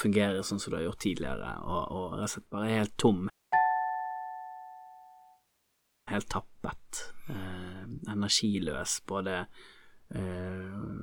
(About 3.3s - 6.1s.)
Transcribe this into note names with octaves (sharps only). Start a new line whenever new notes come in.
F#5 A5 A6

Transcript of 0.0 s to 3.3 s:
å fungere sånn som du har gjort tidligere, og, og rett og slett bare helt tom,